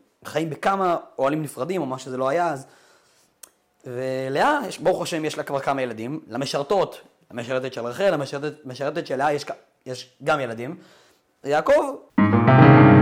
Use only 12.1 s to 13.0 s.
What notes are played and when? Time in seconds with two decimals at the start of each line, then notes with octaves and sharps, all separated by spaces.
12.18 G#2
12.33 A#2
12.48 C3
12.58 D#3
12.62 C#3
12.77 G2